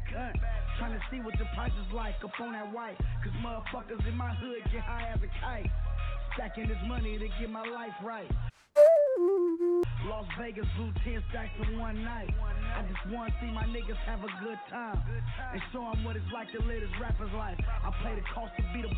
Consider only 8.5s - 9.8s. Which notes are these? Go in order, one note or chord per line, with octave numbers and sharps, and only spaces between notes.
D5
E5
D5
C5
F4
G4
F4
E4
F4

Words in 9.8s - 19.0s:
Las Vegas blew 10 stacks in one night. I just want to see my niggas have a good time. And show them what it's like to live this rapper's life. I play the cost to be the